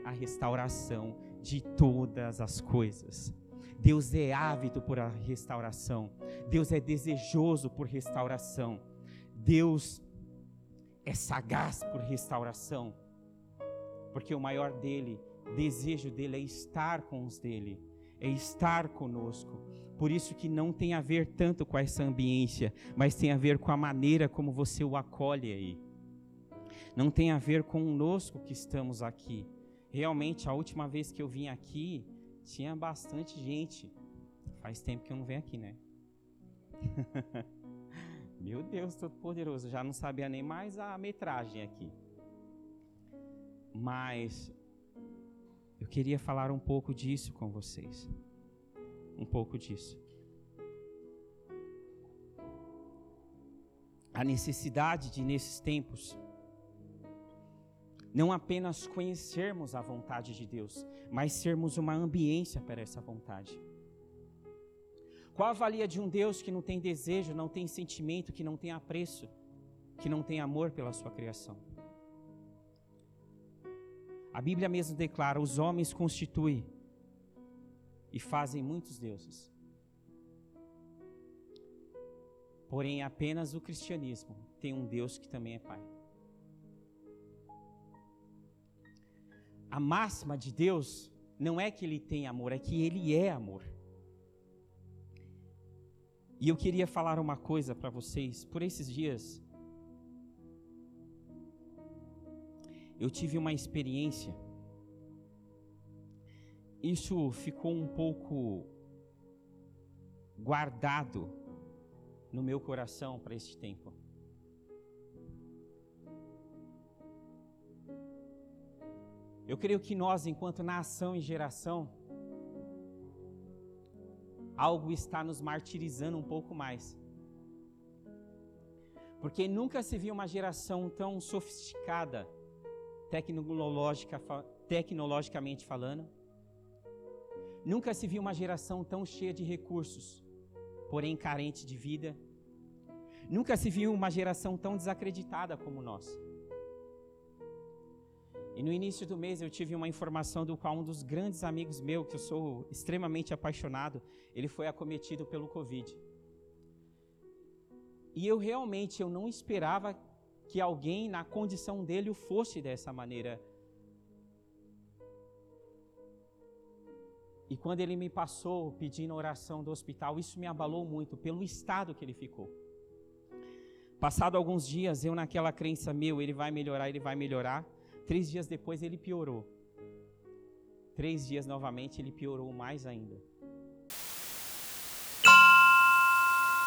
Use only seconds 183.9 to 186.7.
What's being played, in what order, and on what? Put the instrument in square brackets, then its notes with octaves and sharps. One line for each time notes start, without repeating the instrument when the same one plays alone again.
[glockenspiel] C6 F6 E7 F#7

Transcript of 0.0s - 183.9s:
a restauração de todas as coisas Deus é ávido por a restauração. Deus é desejoso por restauração. Deus é sagaz por restauração. Porque o maior dele, desejo dele é estar com os dele, é estar conosco. Por isso que não tem a ver tanto com essa ambiência, mas tem a ver com a maneira como você o acolhe aí. Não tem a ver conosco que estamos aqui. Realmente, a última vez que eu vim aqui, tinha bastante gente. Faz tempo que eu não venho aqui, né? Meu Deus, todo poderoso, já não sabia nem mais a metragem aqui. Mas eu queria falar um pouco disso com vocês. Um pouco disso. A necessidade de, nesses tempos, não apenas conhecermos a vontade de Deus, mas sermos uma ambiência para essa vontade. Qual a valia de um Deus que não tem desejo, não tem sentimento, que não tem apreço, que não tem amor pela sua criação? A Bíblia mesmo declara: os homens constituem e fazem muitos deuses. Porém, apenas o cristianismo tem um Deus que também é Pai. a máxima de Deus não é que ele tem amor, é que ele é amor. E eu queria falar uma coisa para vocês. Por esses dias, eu tive uma experiência. Isso ficou um pouco guardado no meu coração para este tempo. Eu creio que nós, enquanto nação e geração, algo está nos martirizando um pouco mais. Porque nunca se viu uma geração tão sofisticada, tecnologicamente falando. Nunca se viu uma geração tão cheia de recursos, porém carente de vida. Nunca se viu uma geração tão desacreditada como nós. E no início do mês eu tive uma informação do qual um dos grandes amigos meu, que eu sou extremamente apaixonado, ele foi acometido pelo Covid. E eu realmente eu não esperava que alguém na condição dele o fosse dessa maneira. E quando ele me passou pedindo oração do hospital, isso me abalou muito pelo estado que ele ficou. Passado alguns dias, eu naquela crença meu, ele vai melhorar, ele vai melhorar. Três dias depois ele piorou. Três dias novamente ele piorou mais ainda.